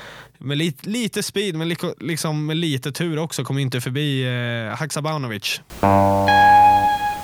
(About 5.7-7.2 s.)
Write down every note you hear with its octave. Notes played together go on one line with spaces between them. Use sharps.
G2
G#5